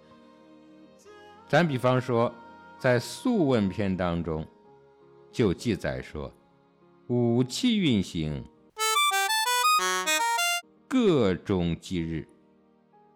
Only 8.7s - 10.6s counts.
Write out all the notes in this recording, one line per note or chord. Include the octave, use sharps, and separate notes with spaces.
A4
D6
G4
A5
B4
D#6
F#3
D#4
A#4
F5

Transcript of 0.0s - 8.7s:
咱比方说，在《素问》篇当中。就记载说，五气运行，